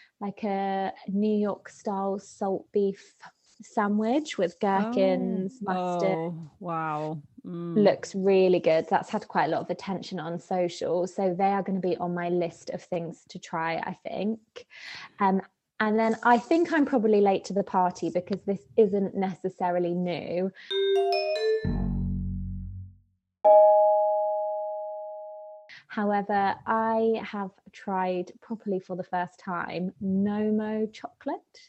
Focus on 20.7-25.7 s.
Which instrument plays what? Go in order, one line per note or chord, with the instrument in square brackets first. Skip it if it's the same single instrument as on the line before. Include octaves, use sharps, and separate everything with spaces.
[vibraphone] G4
F5
D#5
A4
[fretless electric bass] F#1
[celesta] D#5 G#5